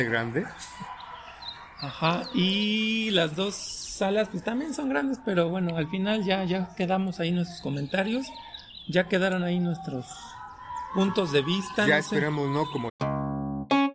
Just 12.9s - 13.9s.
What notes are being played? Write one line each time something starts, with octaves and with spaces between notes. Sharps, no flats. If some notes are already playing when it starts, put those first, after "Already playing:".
C#2
C#4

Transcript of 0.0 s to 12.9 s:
grande. Ajá, y las dos salas pues también son grandes, pero bueno, al final ya, ya quedamos ahí nuestros comentarios, ya quedaron ahí nuestros puntos de vista. Ya esperamos, ¿no? Como